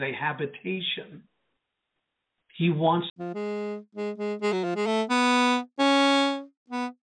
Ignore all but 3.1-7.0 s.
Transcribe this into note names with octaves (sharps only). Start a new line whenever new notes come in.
F3
G#3
G#3
G#3
G#3
F#3
F3
G#3
A3
B3
C#4
B3